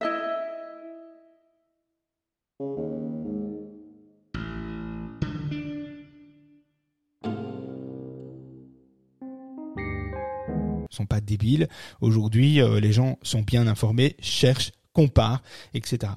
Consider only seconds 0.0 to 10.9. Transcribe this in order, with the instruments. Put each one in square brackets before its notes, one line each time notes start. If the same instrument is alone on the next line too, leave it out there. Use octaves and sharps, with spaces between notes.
[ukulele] E4 D#5 E5
[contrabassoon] C#3
D#2
G#2
[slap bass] A1
D3
D4
[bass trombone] C2 [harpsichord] G#2 A3 F4
[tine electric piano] C4
D#4
D2 G2 G4 A#6 C7 C#7
C5 G#5
D2 D#3 E3 G#3 B3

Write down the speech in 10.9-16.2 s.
Ils sont pas débiles. Aujourd'hui, euh, les gens sont bien informés, cherchent comparent, etc.